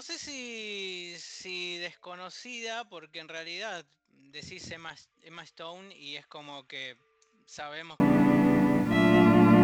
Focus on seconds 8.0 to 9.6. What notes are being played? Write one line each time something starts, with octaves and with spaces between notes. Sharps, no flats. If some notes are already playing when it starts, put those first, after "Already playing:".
Already playing: C#3 E3 G3 B3 D4
A#2 F#3 A3 D4 F4 E5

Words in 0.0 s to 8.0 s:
sé si, si desconocida, porque en realidad decís Emma, Emma Stone y es como que sabemos